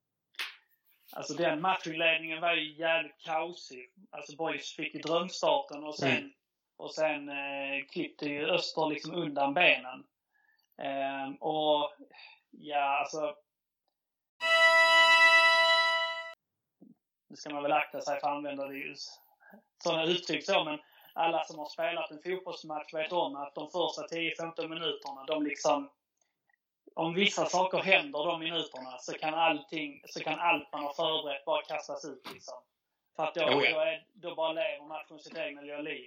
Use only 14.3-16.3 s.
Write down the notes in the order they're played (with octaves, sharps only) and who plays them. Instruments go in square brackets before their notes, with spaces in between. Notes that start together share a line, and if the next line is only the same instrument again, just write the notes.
[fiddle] E5 B5